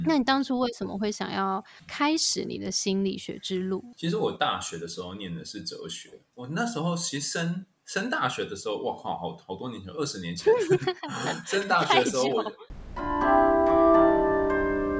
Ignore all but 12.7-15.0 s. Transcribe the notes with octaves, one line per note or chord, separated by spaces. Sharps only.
D3 F4 B5
C4 E4 G4
E3 E5 D6
G2 D#3 A5
C5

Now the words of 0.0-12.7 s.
那你当初为什么会想要开始你的心理学之路？其实我大学的时候念的是哲学，我那时候其实升。升大学的时候，我靠，好好多年前，二十年前。升大学的时候，我